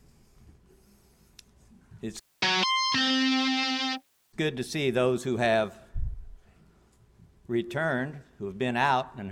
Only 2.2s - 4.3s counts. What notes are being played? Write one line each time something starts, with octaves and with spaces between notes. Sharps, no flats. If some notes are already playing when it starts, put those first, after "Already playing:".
F#3
C6
C4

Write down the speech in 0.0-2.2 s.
It's